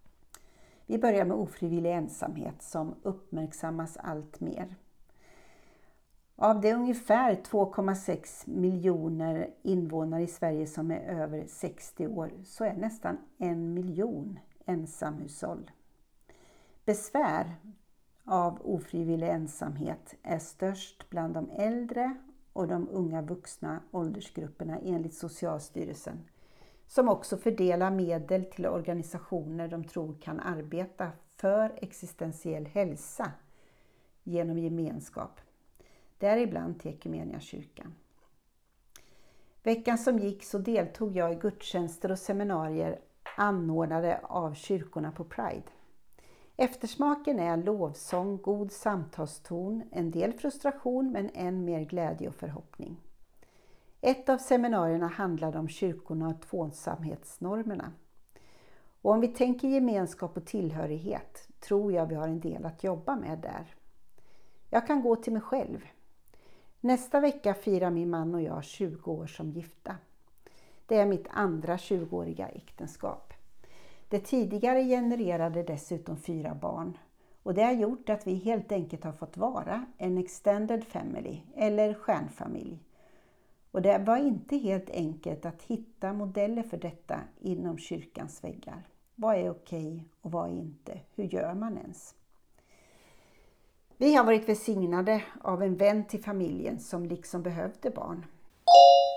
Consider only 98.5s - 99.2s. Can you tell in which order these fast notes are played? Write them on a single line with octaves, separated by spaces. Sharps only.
F5 G5 C#5